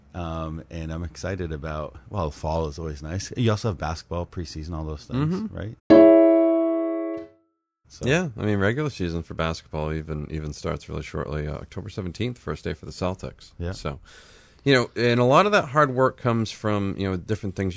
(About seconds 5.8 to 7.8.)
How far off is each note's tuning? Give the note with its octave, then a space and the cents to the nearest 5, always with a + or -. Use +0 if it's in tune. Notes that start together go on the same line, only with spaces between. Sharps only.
E4 +0 G#4 +0 C#5 +0